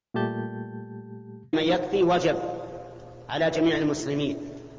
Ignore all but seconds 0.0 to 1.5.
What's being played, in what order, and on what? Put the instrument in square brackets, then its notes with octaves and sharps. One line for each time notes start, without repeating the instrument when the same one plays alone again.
[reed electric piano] A#2 G3 A3 G4 A5 G6